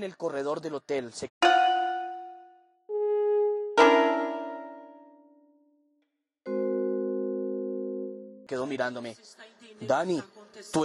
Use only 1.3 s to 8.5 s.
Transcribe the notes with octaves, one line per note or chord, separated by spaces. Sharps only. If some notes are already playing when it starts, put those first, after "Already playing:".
F4 F#5
G#4
C#4 D4 E4 A#4
G#3 C4 F#4 A#4 C5